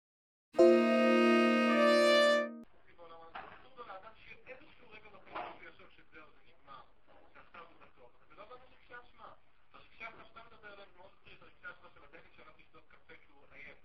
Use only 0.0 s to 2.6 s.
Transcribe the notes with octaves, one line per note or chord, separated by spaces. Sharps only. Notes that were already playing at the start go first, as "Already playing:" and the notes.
A#3 D#4 F4 C5 E5
D5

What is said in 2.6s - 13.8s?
כפופים בעולם הזה, אסור לו לאדם שיהיה איזשהו רגע בחיים שהוא יחשוב שזהו, זה נגמר, שעכשיו הוא בטוח. זה לא גם רגשי אשמה. הרגשי אשמה שאתה מדבר עליהם מאוד מטריד, הרגשי אשמה של הבן שעליו לשתות קפה כי הוא עייף.